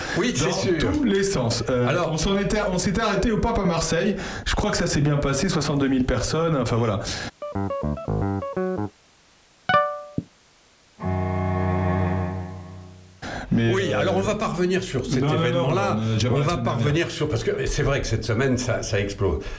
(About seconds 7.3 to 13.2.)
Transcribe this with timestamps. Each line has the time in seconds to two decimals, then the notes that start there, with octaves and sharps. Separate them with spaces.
7.42 D5
7.55 G2
7.70 C#5
7.83 D2
7.97 E5
8.08 G#1
8.22 G2
8.42 C#5
8.57 F#3
8.78 G#2
9.69 D5 F#5
11.00 F#2 D#3